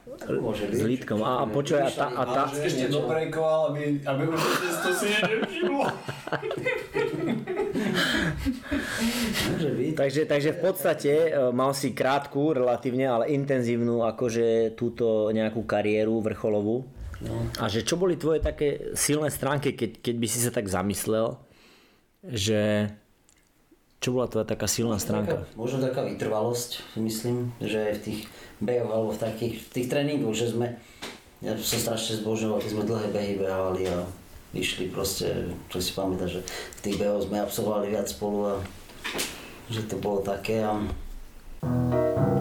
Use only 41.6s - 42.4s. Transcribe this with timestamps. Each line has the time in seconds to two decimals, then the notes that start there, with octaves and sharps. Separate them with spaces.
41.63 E2 B2
41.91 D#4 F#4 A#4 D#5 E5
42.16 D#1 G#1 C#2 G2 A#4 E5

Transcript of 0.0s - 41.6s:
Môže byť. S lítkom. A, a počuj, a tá... A tá... ešte dobrejkoval, aby, aby už to si nevšimlo. takže, takže v podstate e, mal si krátku relatívne, ale intenzívnu akože túto nejakú kariéru vrcholovú. No. A že čo boli tvoje také silné stránky, keď, keď by si sa tak zamyslel, že čo bola tvoja taká silná stránka? Taká, možno taká vytrvalosť, myslím, že v tých behoch alebo v takých v tých tréningoch, že sme, ja som strašne zbožoval, keď sme dlhé behy behávali a išli proste, čo si pamätáš, že v tých behoch sme absolvovali viac spolu a že to bolo také a